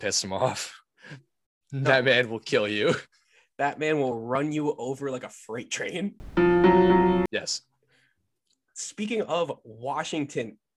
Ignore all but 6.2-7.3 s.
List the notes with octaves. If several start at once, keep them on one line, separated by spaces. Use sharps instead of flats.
F3
F#3
F#3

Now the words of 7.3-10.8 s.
Yes. Speaking of Washington,